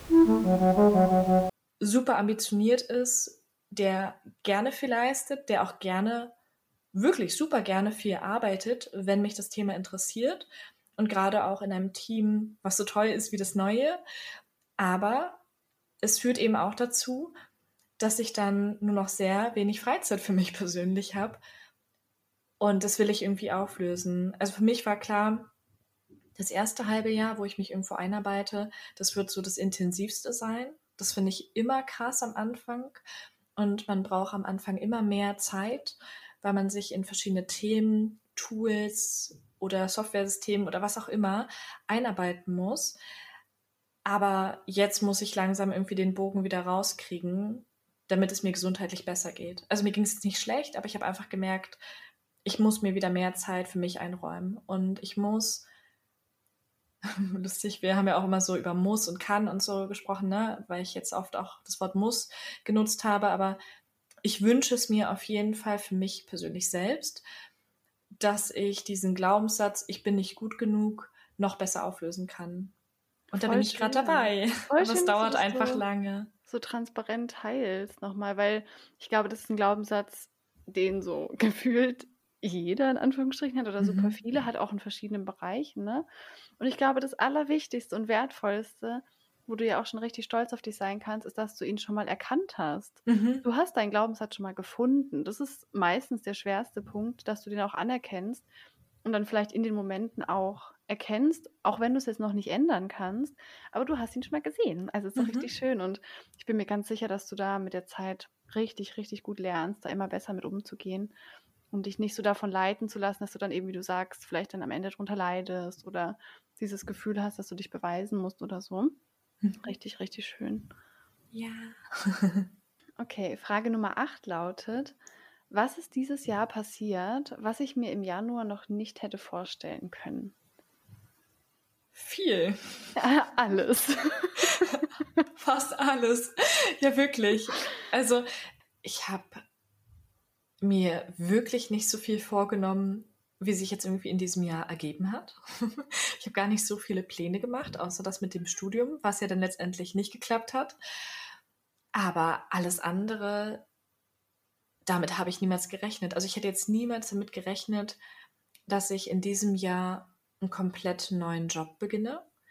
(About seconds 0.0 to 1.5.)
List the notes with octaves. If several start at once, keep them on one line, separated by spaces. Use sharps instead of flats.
E4
A3
F#3
F#3
G#3
F#3
F#3
F#3